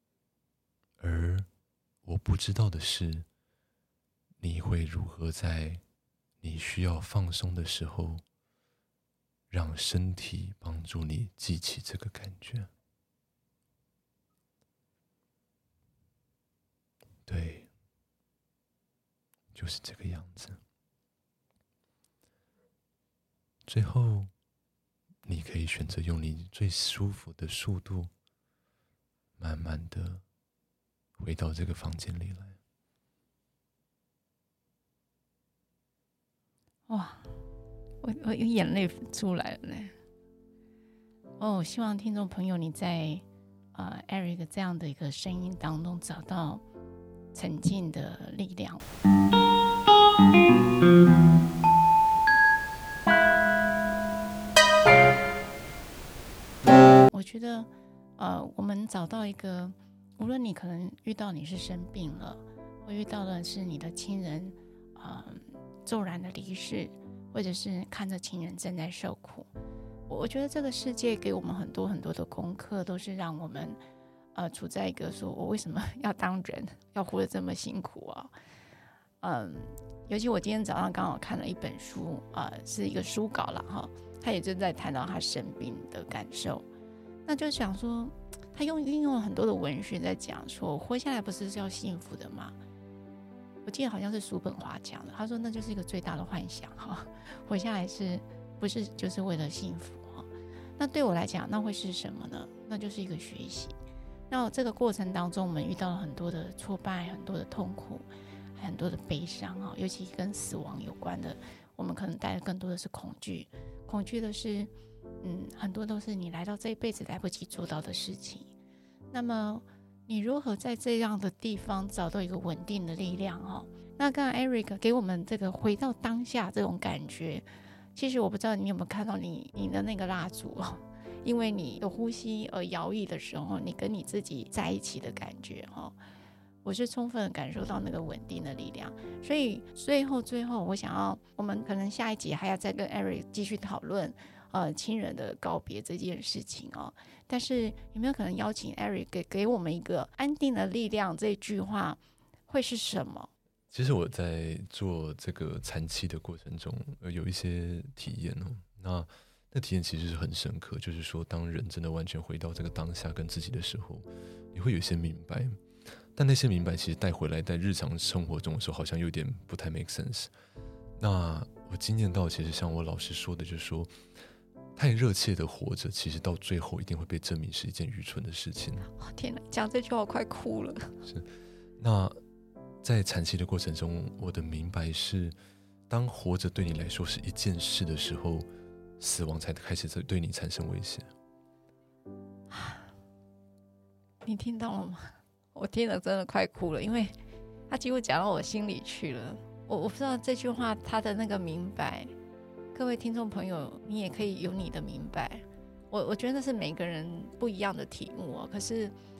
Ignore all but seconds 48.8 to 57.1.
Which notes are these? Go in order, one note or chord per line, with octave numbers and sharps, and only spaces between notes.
G2
A#4
G#4
G2
F4
B2
F3
E2
A5
G#6
G#3 E4 F5 F#6
D#5 B5 G6
C2 F4 G#4 C#5 F5 C7 D7
C3 G3 C#4 G5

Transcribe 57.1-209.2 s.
我觉得呃，我们找到一个，无论你可能遇到你是生病了，或遇到的是你的亲人呃骤然的离世，或者是看着亲人正在受苦，我觉得这个世界给我们很多很多的功课，都是让我们。呃，处在一个说我为什么 要当人，要活得这么辛苦啊？嗯，尤其我今天早上刚好看了一本书，啊、呃，是一个书稿了哈，他也正在谈到他生病的感受，那就想说，他用运用了很多的文学在讲说，活下来不是要幸福的吗？我记得好像是叔本华讲的，他说那就是一个最大的幻想哈，活下来是不是就是为了幸福哈？那对我来讲，那会是什么呢？那就是一个学习。那这个过程当中，我们遇到了很多的挫败，很多的痛苦，很多的悲伤啊，尤其跟死亡有关的，我们可能带的更多的是恐惧。恐惧的是，嗯，很多都是你来到这一辈子来不及做到的事情。那么，你如何在这样的地方找到一个稳定的力量？哈，那刚刚 Eric 给我们这个回到当下这种感觉，其实我不知道你有没有看到你你的那个蜡烛哦。因为你的呼吸而摇曳的时候，你跟你自己在一起的感觉哈，我是充分感受到那个稳定的力量。所以最后最后，我想要我们可能下一集还要再跟 Eric 继续讨论 呃亲人的告别这件事情哦。但是有没有可能邀请 Eric 给给我们一个安定的力量？这句话会是什么？其实我在做这个禅期的过程中，有一些体验哦。那那体验其实是很深刻，就是说，当人真的完全回到这个当下跟自己的时候，你会有些明白，但那些明白其实带回来在日常生活中的时候，好像有点不太 make sense。那我经验到，其实像我老师说的，就是说，太热切的活着，其实到最后一定会被证明是一件愚蠢的事情。哦，天哪，讲这句话我快哭了。是，那在产期的过程中，我的明白是，当活着对你来说是一件事的时候，死亡才开始在对你产生威胁。你听到了吗？我听了真的快哭了，因为他几乎讲到我心里去了。我我不知道这句话他的那个明白，各位听众朋友，你也可以有你的明白。我我觉得那是每个人不一样的题目啊。可是